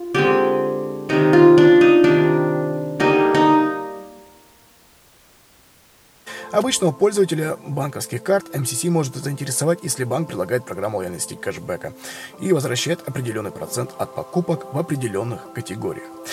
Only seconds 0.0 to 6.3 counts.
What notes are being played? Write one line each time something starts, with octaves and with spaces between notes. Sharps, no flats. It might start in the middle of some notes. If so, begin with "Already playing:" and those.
Already playing: F4
D3 G#3 C4 G4
C3 D#3 G3 D#4
F4
D4
D#4
C3 D#3 G3 D4
D3 G3 A#3 D#4
D#4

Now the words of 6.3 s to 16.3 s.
Обычного пользователя банковских карт MCC может заинтересовать, если банк предлагает программу лояльности кэшбэка и возвращает определенный процент от покупок в определенных категориях.